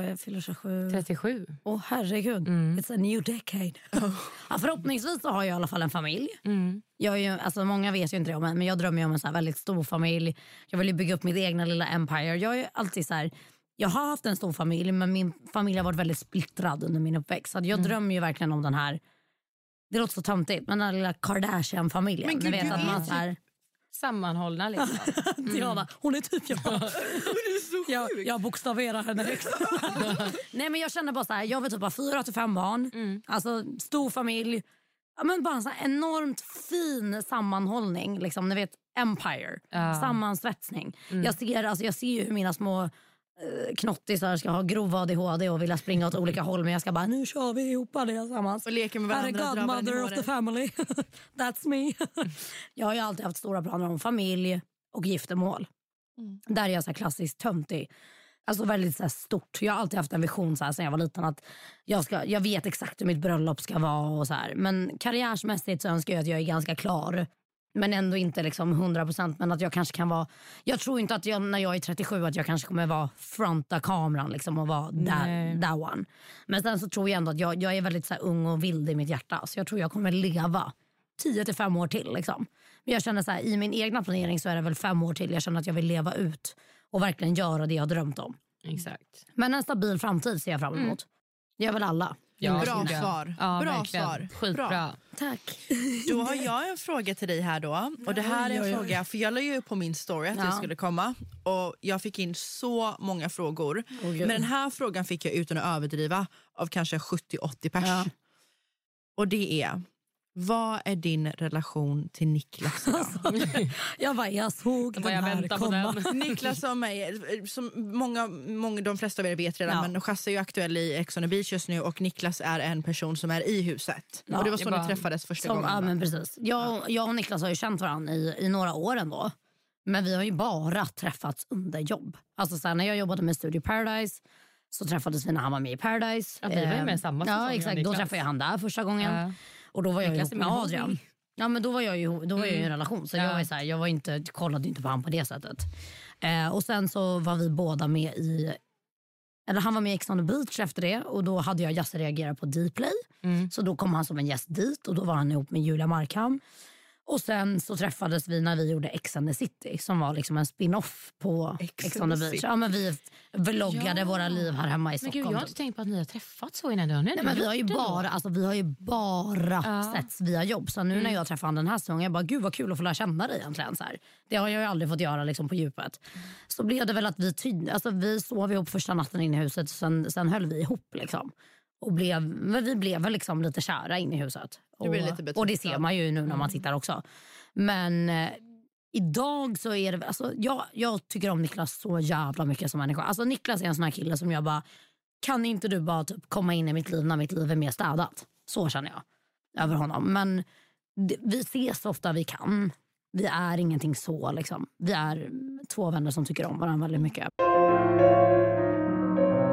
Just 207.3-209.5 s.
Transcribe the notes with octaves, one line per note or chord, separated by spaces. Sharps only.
F4 C5
F3
A2
F4
F4 C#5
F4
F4
F3
D#4
D#4
F#3
C4
C4 C#5
C3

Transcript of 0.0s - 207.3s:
Jag fyller 27. 37. Åh herregud, it's a new decade. ja, förhoppningsvis så har jag i alla fall en familj. Jag är ju, alltså, många vet ju inte det om men jag drömmer ju om en så här väldigt stor familj. Jag vill ju bygga upp mitt egna lilla empire. Jag är ju alltid så här, jag har haft en stor familj men min familj har varit väldigt splittrad under min uppväxt. Så jag drömmer ju verkligen om den här, det låter så töntigt, men den här lilla Kardashian-familjen. Men Ni gud, vet du att man vet så här, Sammanhållna liksom. Diana, hon är typ jag. jag, jag bokstaverar henne högst. Nej men jag känner bara så här, jag vill typ ha fyra till fem barn. Alltså stor familj. Ja, men bara en så här enormt fin sammanhållning. Liksom, ni vet, empire. Sammansvetsning. Jag, ser, alltså, jag ser ju hur mina små knottisar ska ha grov ADHD och vilja springa åt olika håll. Men jag ska bara, nu kör vi ihop allesammans. Och leker med varandra i godmother of the family. That's me. jag har ju alltid haft stora planer om familj och giftermål. Där är jag så här klassiskt töntig. Alltså väldigt så här stort. Jag har alltid haft en vision så här, sen jag var liten. att jag, ska, jag vet exakt hur mitt bröllop ska vara. Och så här. Men karriärsmässigt så önskar jag att jag är ganska klar. Men ändå inte liksom 100% men att jag kanske kan vara... Jag tror inte att jag när jag är 37 att jag kanske kommer vara fronta kameran liksom och vara that, that one. Men sen så tror jag ändå att jag, jag är väldigt så ung och vild i mitt hjärta. Så jag tror jag kommer leva 10 till fem år till. Liksom. Men jag känner så här, i min egna planering så är det väl fem år till. Jag känner att jag vill leva ut och verkligen göra det jag har drömt om. Exakt. Men en stabil framtid ser jag fram emot. Det gör väl alla. Ja, Bra jag. svar. Ja, Bra verkligen. svar. Skitbra. Bra. Tack. Då har jag en fråga till dig här då. Och det här är oj, en oj. fråga, för jag la ju upp på min story att Ja. det skulle komma. Och jag fick in så många frågor. Gud. Men den här frågan fick jag utan att överdriva av kanske 70-80 pers. Ja. Och det är, vad är din relation till Niklas idag? Jag bara, jag såg Jag den bara, jag här väntar på komma. den. Niklas som, mig, som många, många, de flesta av er vet redan, Ja. men Chasse är ju aktuell i Ex on the beach just nu och Niklas är en person som är i huset. Ja, och det var det så är ni bara- träffades första Som, gången. ja, men precis. Jag, jag och Niklas har ju känt varandra i, i några år ändå. Men vi har ju bara träffats under jobb. Alltså så här, när jag jobbade med Studio Paradise så träffades vi när han var med i Paradise. Ja, vi var ju med Eh, samma säsong, Ja jag exakt, då träffade jag han där första gången. Ja. Och då var jag ihop med Adrian. Ja men då var jag ju, då var jag ju i en relation så jag, Ja. var ju så här, jag var inte, kollade inte på han på det sättet. Eh, och sen så var vi båda med i eller han var med i Ex on the beach efter det och då hade jag Jasse reagera på Dplay. Så då kom han som en gäst dit och då var han ihop med Julia Markham. Och sen så träffades vi när vi gjorde Ex and the City som var liksom en spin-off på Ex on the beach. Ja, men vi vloggade Ja. våra liv här hemma i Men Stockholm. gud, jag har typ. inte tänkt på att ni har träffats så innan. Har Nej, men vi har ju bara, alltså, vi har ju bara setts via jobb. Så nu när jag träffade honom den här säsongen, jag bara gud vad kul att få lära känna dig egentligen. Så här. Det har jag ju aldrig fått göra liksom, på djupet. Så blev det väl att vi, tyd- alltså, vi sov ihop första natten inne i huset, sen, sen höll vi ihop. Liksom. Och blev, men vi blev väl liksom lite kära inne i huset. Och, och det ser man ju nu när man tittar också. Men eh, idag så är det, alltså, jag, jag tycker om Niklas så jävla mycket som människa. Alltså, Niklas är en sån här kille som jag bara, kan inte du bara typ komma in i mitt liv när mitt liv är mer städat? Så känner jag över honom. Men det, vi ses så ofta vi kan. Vi är ingenting så. Liksom. Vi är två vänner som tycker om varandra väldigt mycket.